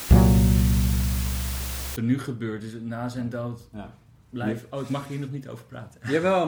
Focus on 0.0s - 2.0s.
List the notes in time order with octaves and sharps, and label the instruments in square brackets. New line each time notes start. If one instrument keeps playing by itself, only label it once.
[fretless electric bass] C2 A#2 F#3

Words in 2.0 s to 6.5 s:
er nu gebeurt is, na zijn dood Ja. Blijf... Oh, ik mag hier nog niet over praten. Jawel,